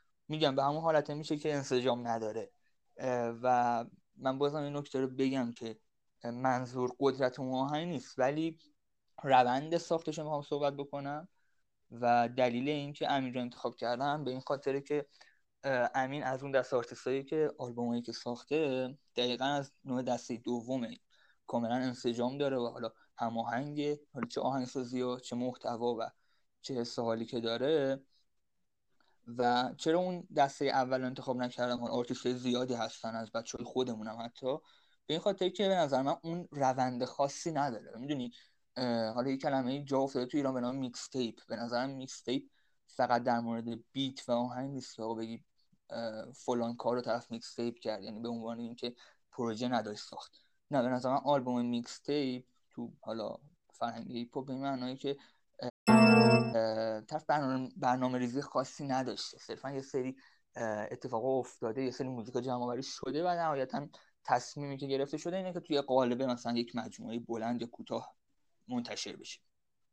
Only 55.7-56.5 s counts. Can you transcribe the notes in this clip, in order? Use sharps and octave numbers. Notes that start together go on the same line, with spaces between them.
B2 A3 A#3 E7